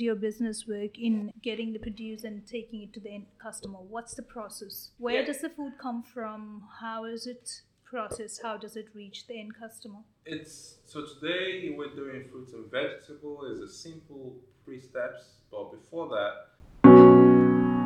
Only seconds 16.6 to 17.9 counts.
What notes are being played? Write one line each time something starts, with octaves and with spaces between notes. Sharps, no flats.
B2 F#3 C#4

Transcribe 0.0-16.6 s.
your business work in getting the produce and taking it to the end customer? What's the process? Where Yeah. does the food come from? How is it processed? How does it reach the end customer? It's so today we're doing fruits and vegetables is a simple three steps, but before that